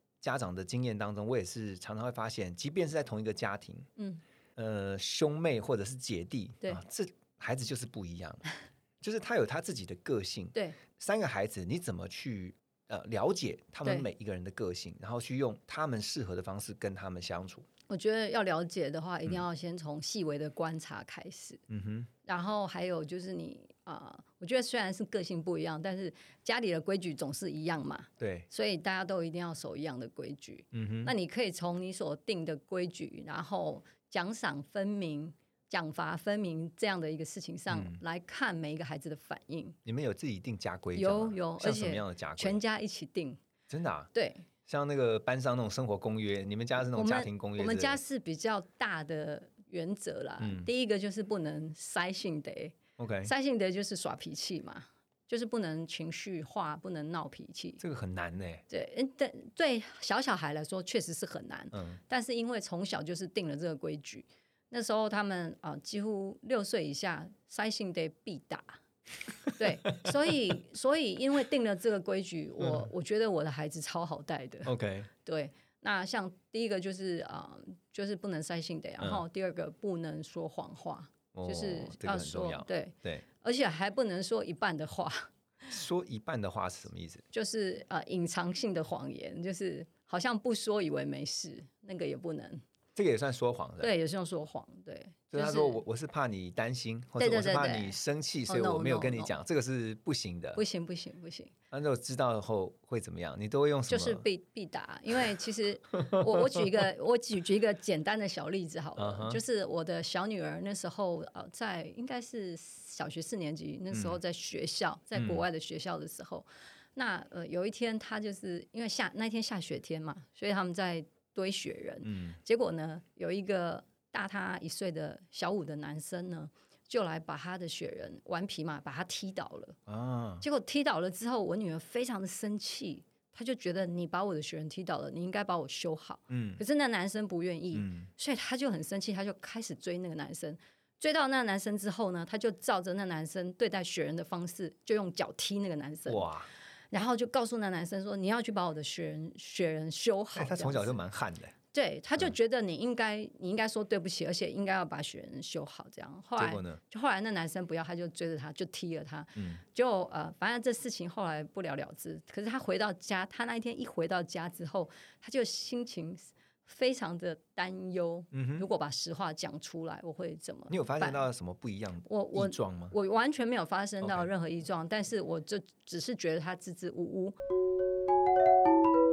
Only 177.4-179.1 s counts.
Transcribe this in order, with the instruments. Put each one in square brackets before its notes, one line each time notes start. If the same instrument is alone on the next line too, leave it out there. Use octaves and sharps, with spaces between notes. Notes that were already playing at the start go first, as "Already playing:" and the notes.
Already playing: [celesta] C#5
F#4
C#5
F#4 G#5
F#5
C#5 E5
F#5
E4 A5
B5
B4